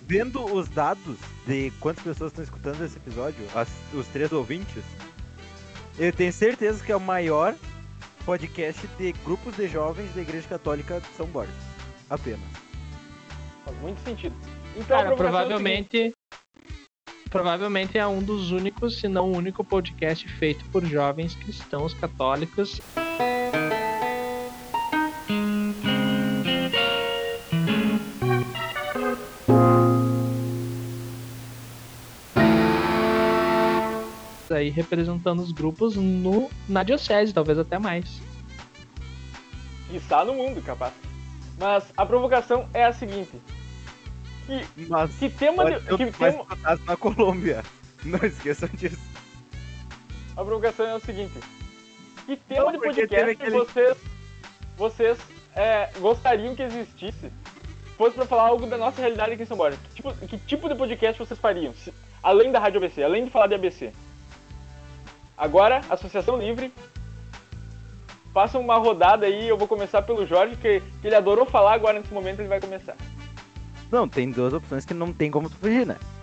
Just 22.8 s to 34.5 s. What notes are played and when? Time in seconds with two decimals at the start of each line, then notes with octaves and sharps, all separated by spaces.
22.97 E4
23.20 B3
23.53 D#3
23.71 A3
24.02 B3
24.74 A#5
24.92 D#4
25.30 G#3
25.84 C#3 G#3 C4
26.45 F3 C4
26.73 A#4 C#5 F5
27.52 E3
27.67 G#3 A3 C#4 G#4
28.22 B2 F#4 G5
28.55 E5 A#5
28.75 D5 F#5
28.95 B3 G#4 C5
29.48 A#2 C4 F4 G#4
32.37 D2 E3 A3 F4 A4 A#6